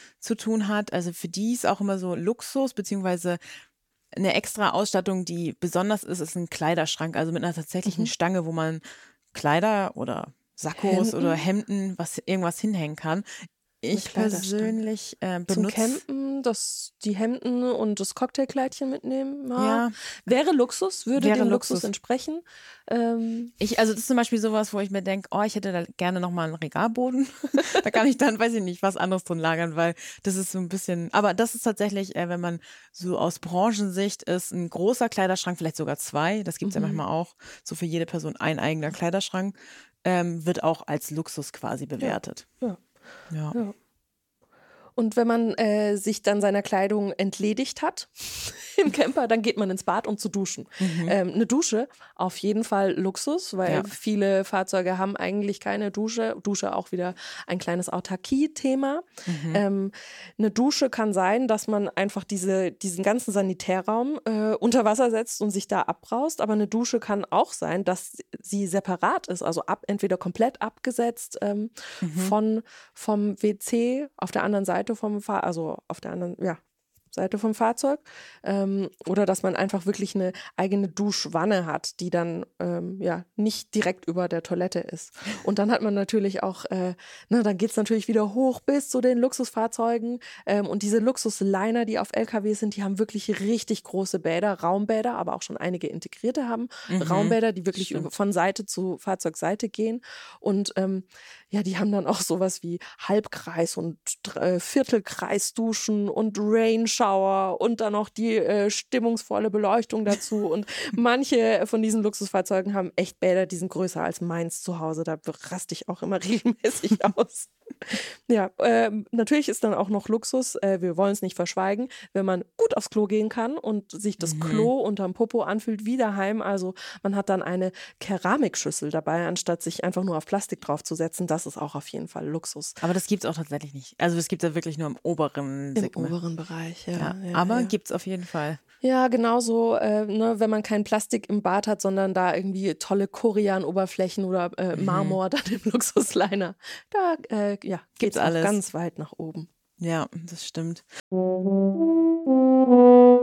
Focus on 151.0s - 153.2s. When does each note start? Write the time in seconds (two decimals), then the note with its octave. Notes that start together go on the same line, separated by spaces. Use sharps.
151.12 F#3
151.43 G3
151.76 E4
152.27 C4
152.67 B3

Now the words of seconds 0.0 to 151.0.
zu tun hat. Also für die ist auch immer so Luxus, beziehungsweise eine extra Ausstattung, die besonders ist, ist ein Kleiderschrank, also mit einer tatsächlichen mhm. Stange, wo man Kleider oder Sakkos Hemden. oder Hemden, was irgendwas hinhängen kann. Ich persönlich äh, benutze zum Campen, das die Hemden und das Cocktailkleidchen mitnehmen. Ja. ja. Wäre Luxus, würde wäre dem Luxus, Luxus entsprechen. Ähm. Ich also das ist zum Beispiel sowas, wo ich mir denke, oh, ich hätte da gerne noch mal einen Regalboden. da kann ich dann, weiß ich nicht, was anderes drin lagern, weil das ist so ein bisschen. Aber das ist tatsächlich, äh, wenn man so aus Branchensicht ist, ein großer Kleiderschrank, vielleicht sogar zwei. Das gibt's mhm. ja manchmal auch. So für jede Person ein eigener Kleiderschrank ähm, wird auch als Luxus quasi bewertet. ja. ja. Ja. ja. Und wenn man äh, sich dann seiner Kleidung entledigt hat im Camper, dann geht man ins Bad, um zu duschen. Mhm. Ähm, eine Dusche, auf jeden Fall Luxus, weil ja. viele Fahrzeuge haben eigentlich keine Dusche. Dusche auch wieder ein kleines Autarkie-Thema. Mhm. Ähm, eine Dusche kann sein, dass man einfach diese, diesen ganzen Sanitärraum äh, unter Wasser setzt und sich da abbraust. Aber eine Dusche kann auch sein, dass sie separat ist, also ab, entweder komplett abgesetzt ähm, mhm. von, vom WC auf der anderen Seite Seite vom Fahr also auf der anderen, ja, Seite vom Fahrzeug ähm, oder dass man einfach wirklich eine eigene Duschwanne hat, die dann ähm, ja nicht direkt über der Toilette ist. Und dann hat man natürlich auch, äh, na, dann geht's natürlich wieder hoch bis zu den Luxusfahrzeugen ähm, und diese Luxusliner, die auf LKWs sind, die haben wirklich richtig große Bäder, Raumbäder, aber auch schon einige integrierte haben mhm, Raumbäder, die wirklich stimmt. von Seite zu Fahrzeugseite gehen und ähm, ja, die haben dann auch sowas wie Halbkreis und äh, Viertelkreisduschen und Range Shower und dann noch die äh, stimmungsvolle Beleuchtung dazu. Und manche von diesen Luxusfahrzeugen haben echt Bäder, die sind größer als meins zu Hause. Da raste ich auch immer regelmäßig aus. Ja, äh, natürlich ist dann auch noch Luxus, äh, wir wollen es nicht verschweigen, wenn man gut aufs Klo gehen kann und sich das mhm. Klo unterm Popo anfühlt wie daheim. Also man hat dann eine Keramikschüssel dabei, anstatt sich einfach nur auf Plastik draufzusetzen. Das ist auch auf jeden Fall Luxus. Aber das gibt's auch tatsächlich nicht. Also das gibt's ja wirklich nur im oberen Segment. Im oberen Bereich, ja. ja, ja aber ja. gibt's auf jeden Fall. Ja, genauso, äh, ne, wenn man kein Plastik im Bad hat, sondern da irgendwie tolle Korian-Oberflächen oder äh, mhm. Marmor mhm. dann im Luxusliner. Da äh, ja, Gibt's alles. ganz weit nach oben. Ja, das stimmt.